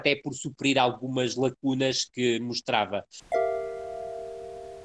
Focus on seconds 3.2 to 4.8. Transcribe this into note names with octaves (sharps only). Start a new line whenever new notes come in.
G4 A#4 E5 F5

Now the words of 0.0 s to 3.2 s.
até por suprir algumas lacunas que mostrava.